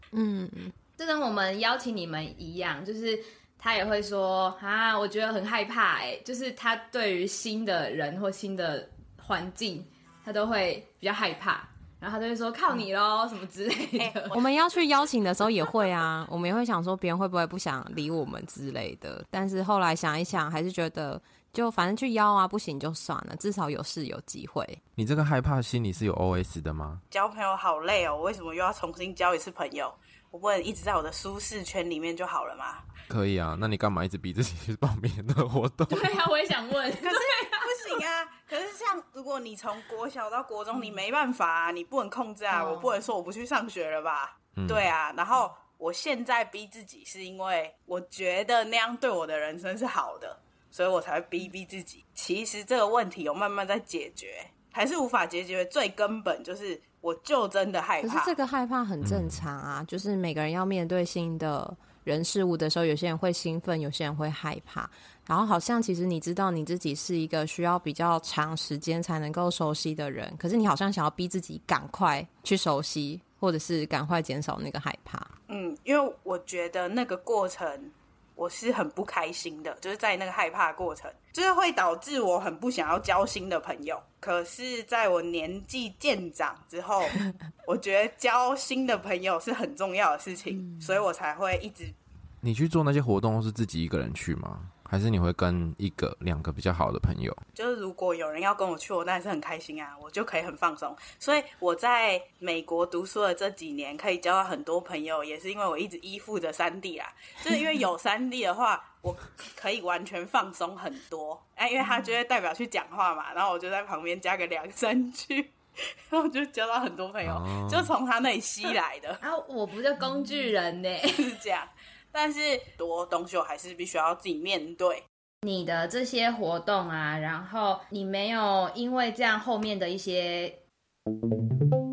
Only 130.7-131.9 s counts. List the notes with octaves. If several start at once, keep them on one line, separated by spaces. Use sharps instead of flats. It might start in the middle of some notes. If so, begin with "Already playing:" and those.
A2
A#2
A2
A#2
C3
D3
C4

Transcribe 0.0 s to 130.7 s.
嗯嗯，就跟我们邀请你们一样，就是他也会说啊，我觉得很害怕、欸。哎，就是他对于新的人或新的环境，他都会比较害怕。然后他就会说靠你喽，什么之类的。欸、我们要去邀请的时候也会啊，我们也会想说别人会不会不想理我们之类的。但是后来想一想，还是觉得就反正去邀啊，不行就算了，至少有事有机会。你这个害怕心里是有 OS 的吗？交朋友好累哦，我为什么又要重新交一次朋友？我不能一直在我的舒适圈里面就好了吗？可以啊，那你干嘛一直逼自己去报名的活动？对啊，我也想问。可是不行啊，可是像如果你从国小到国中，你没办法啊，你不能控制啊，我不能说我不去上学了吧？嗯、对啊，然后我现在逼自己，是因为我觉得那样对我的人生是好的，所以我才会逼逼自己。其实这个问题有慢慢在解决，还是无法解决，最根本就是。我就真的害怕，可是这个害怕很正常啊，嗯、就是每个人要面对新的人事物的时候，有些人会兴奋，有些人会害怕。然后好像其实你知道你自己是一个需要比较长时间才能够熟悉的人，可是你好像想要逼自己赶快去熟悉，或者是赶快减少那个害怕。嗯，因为我觉得那个过程。我是很不开心的，就是在那个害怕过程，就是会导致我很不想要交新的朋友。可是，在我年纪渐长之后，我觉得交新的朋友是很重要的事情，嗯、所以我才会一直。你去做那些活动，是自己一个人去吗？还是你会跟一个、两个比较好的朋友？就是如果有人要跟我去，我当然是很开心啊，我就可以很放松。所以我在美国读书的这几年，可以交到很多朋友，也是因为我一直依附着三弟啊。就是因为有三弟的话，我可以完全放松很多。哎，因为他就会代表去讲话嘛，然后我就在旁边加个两三句，然后就交到很多朋友，哦、就从他那里吸来的。啊，我不是工具人呢， 是这样。但是多东西我还是必须要自己面对。你的这些活动啊，然后你没有因为这样后面的一些，